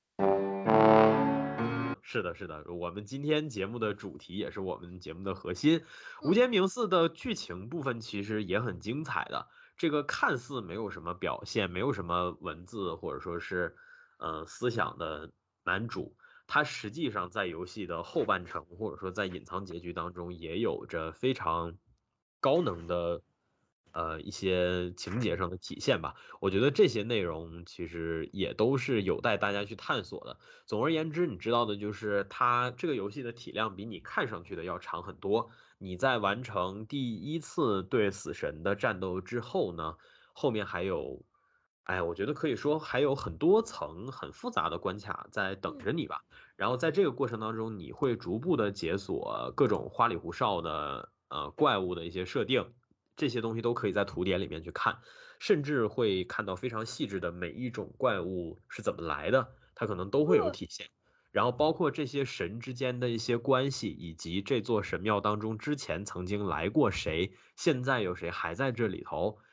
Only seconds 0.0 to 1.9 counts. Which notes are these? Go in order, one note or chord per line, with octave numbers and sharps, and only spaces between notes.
G2 G3
D2 A2
C#4
A#2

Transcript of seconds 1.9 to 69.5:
是的，是的，我们今天节目的主题也是我们节目的核心，《无间冥寺》的剧情部分其实也很精彩的。这个看似没有什么表现，没有什么文字或者说是呃思想的男主。他实际上在游戏的后半程，或者说在隐藏结局当中，也有着非常高能的呃一些情节上的体现吧。我觉得这些内容其实也都是有待大家去探索的。总而言之，你知道的就是它这个游戏的体量比你看上去的要长很多。你在完成第一次对死神的战斗之后呢，后面还有。哎，我觉得可以说还有很多层很复杂的关卡在等着你吧。然后在这个过程当中，你会逐步的解锁各种花里胡哨的呃怪物的一些设定，这些东西都可以在图典里面去看，甚至会看到非常细致的每一种怪物是怎么来的，它可能都会有体现。然后包括这些神之间的一些关系，以及这座神庙当中之前曾经来过谁，现在有谁还在这里头，